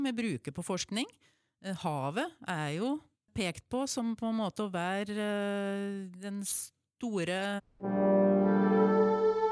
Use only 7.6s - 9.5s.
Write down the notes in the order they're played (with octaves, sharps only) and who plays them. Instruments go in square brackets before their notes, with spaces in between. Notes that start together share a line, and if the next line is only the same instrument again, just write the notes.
[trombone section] A#1 G3
[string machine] A4